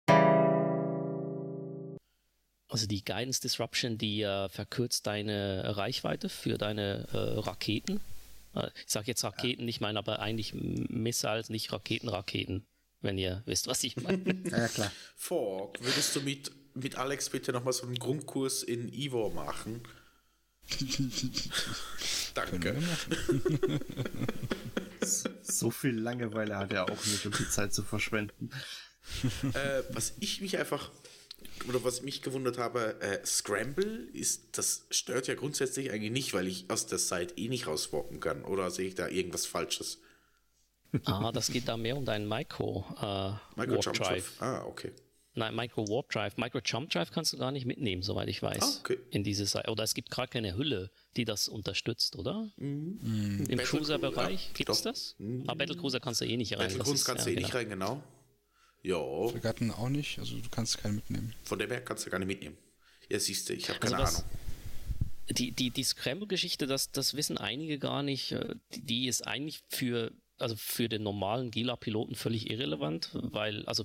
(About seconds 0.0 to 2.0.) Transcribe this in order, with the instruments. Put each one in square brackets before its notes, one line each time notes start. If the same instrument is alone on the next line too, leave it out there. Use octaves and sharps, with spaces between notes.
[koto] C#3 E3 G3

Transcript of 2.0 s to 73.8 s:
Also die Guidance Disruption, die äh, verkürzt deine Reichweite für deine äh, Raketen. Äh, ich sage jetzt Raketen, ich meine aber eigentlich Missiles, nicht Raketen, Raketen. wenn ihr wisst, was ich meine. Ja, klar. Fork, würdest du mit, mit Alex bitte nochmal so einen Grundkurs in Ivor machen? Danke. So viel Langeweile hat er auch nicht, um die Zeit zu verschwenden. äh, was ich mich einfach oder was mich gewundert habe, äh, Scramble ist, das stört ja grundsätzlich eigentlich nicht, weil ich aus der Site eh nicht rauswarpen kann. Oder sehe ich da irgendwas Falsches? ah, das geht da mehr um deinen Micro, äh, Micro Warp Jump Drive. Drive. Ah, okay. Nein, Micro Warp Drive. Micro Jump Drive kannst du gar nicht mitnehmen, soweit ich weiß. Ah, okay. In diese Seite. Oder es gibt gerade keine Hülle, die das unterstützt, oder? Im Battle- Cruiser-Bereich ja, gibt es das? Ah, Battlecruiser kannst du eh nicht rein. Battlegrounds ist- kannst ja, du eh nicht genau. rein, genau. Ja, Fregatten auch nicht, also du kannst keinen mitnehmen. von dem her kannst du gar nicht mitnehmen. Ja, siehst du, ich habe keine Also Ahnung. Die, die, die Scramble-Geschichte, das, das wissen einige gar nicht. äh, Die, die ist eigentlich für, also für den normalen Gila-Piloten völlig irrelevant, weil, also